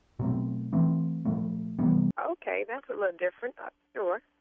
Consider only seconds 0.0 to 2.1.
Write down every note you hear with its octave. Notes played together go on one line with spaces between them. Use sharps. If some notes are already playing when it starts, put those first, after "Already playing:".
B2 F#3 A3 C4
E3 A3 C4
A#2 F3 A3
C3 E3 G3 B3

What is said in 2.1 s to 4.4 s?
okay. That's a little different. Uh, sure.